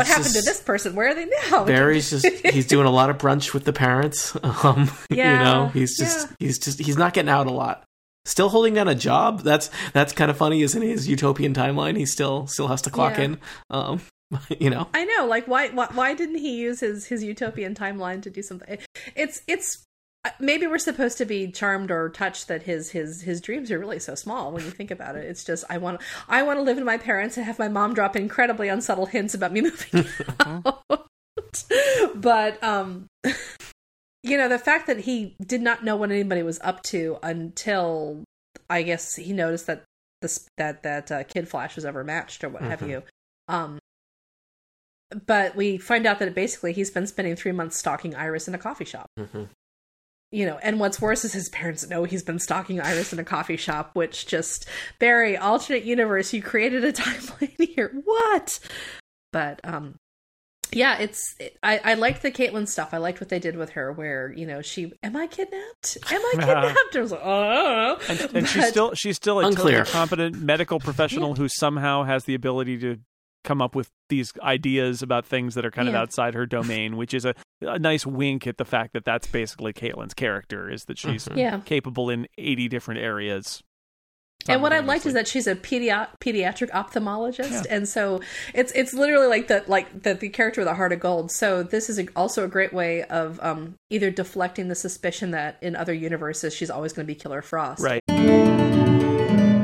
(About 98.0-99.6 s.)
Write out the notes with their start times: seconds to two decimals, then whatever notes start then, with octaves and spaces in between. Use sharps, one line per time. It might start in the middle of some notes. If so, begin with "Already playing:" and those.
98.08 D4
98.17 A3
98.27 E4
98.45 B2 D4
98.58 D4
98.72 B2 D4
98.86 D4
99.00 B2 A4
99.18 B4
99.29 G#3
99.38 D5